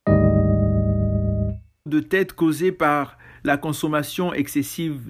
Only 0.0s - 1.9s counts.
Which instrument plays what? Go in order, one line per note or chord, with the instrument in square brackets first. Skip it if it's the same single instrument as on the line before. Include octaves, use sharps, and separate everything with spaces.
[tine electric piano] G#1 D2 G#2 G3 D#5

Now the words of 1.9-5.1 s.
de tête causés par la consommation excessive